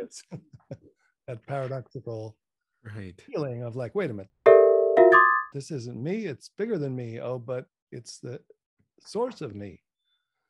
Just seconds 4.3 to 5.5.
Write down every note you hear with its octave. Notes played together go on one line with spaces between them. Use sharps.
G4 A4 A#4 D5 E5
F4 F#4 A#4 E5 F5
C6 D6 D#6 G#6 A6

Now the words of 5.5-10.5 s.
this isn't me, it's bigger than me. Oh, but it's the source of me.